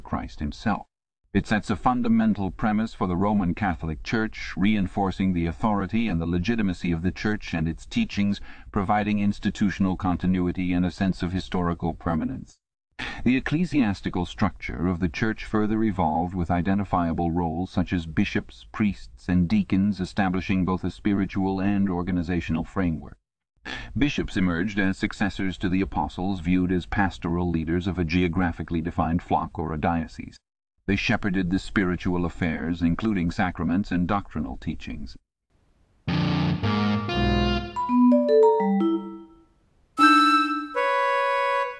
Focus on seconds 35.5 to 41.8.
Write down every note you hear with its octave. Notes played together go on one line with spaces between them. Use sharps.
F2 D3
G#2 A#3
B1 G#2 F4
B5
B3
D5
A4
A#5
G3
E4
D4 D#4 E6 G6
B4 C#5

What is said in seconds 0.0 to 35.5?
Christ himself. It sets a fundamental premise for the Roman Catholic Church, reinforcing the authority and the legitimacy of the Church and its teachings, providing institutional continuity and a sense of historical permanence. The ecclesiastical structure of the Church further evolved with identifiable roles such as bishops, priests, and deacons establishing both a spiritual and organizational framework. Bishops emerged as successors to the apostles, viewed as pastoral leaders of a geographically defined flock or a diocese. They shepherded the spiritual affairs, including sacraments and doctrinal teachings.